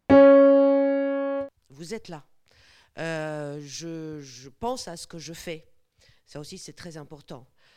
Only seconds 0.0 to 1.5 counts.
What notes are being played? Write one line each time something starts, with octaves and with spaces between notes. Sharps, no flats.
C#4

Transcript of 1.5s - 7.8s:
vous êtes là. je pense à ce que je fais. Ça aussi, c'est très important.